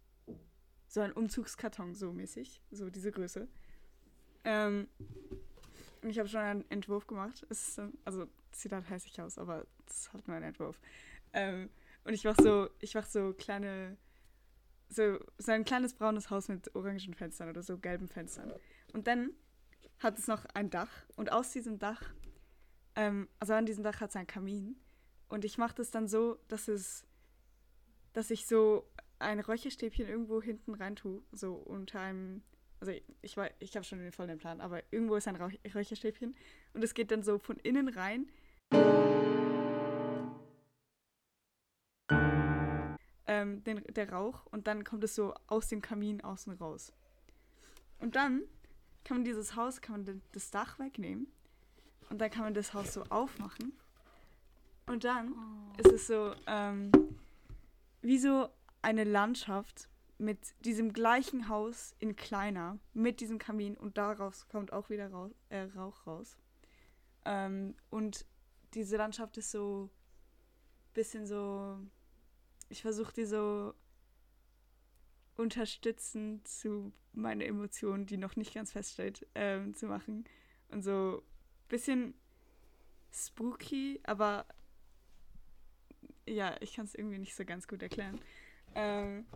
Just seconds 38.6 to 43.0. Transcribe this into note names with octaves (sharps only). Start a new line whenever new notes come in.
B2 D3 G#3 D4 D#4
D#2 D3 F#6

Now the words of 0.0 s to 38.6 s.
so ein Umzugskarton so mäßig, so diese Größe. Ähm, und ich habe schon einen Entwurf gemacht. Es ist, so- also sieht halt hässlich aus, aber es ist halt nur ein Entwurf. Ähm, und ich mache so, ich mache so kleine so, so ein kleines braunes Haus mit orangen Fenstern oder so gelben Fenstern. Und dann hat es noch ein Dach und aus diesem Dach, ähm, also an diesem Dach hat es einen Kamin. Und ich mache das dann so, dass es, dass ich so ein Räucherstäbchen irgendwo hinten rein tue, so unter einem, also ich, weiß- ich habe schon den vollen Plan, aber irgendwo ist ein Räucherstäbchen und es geht dann so von innen rein,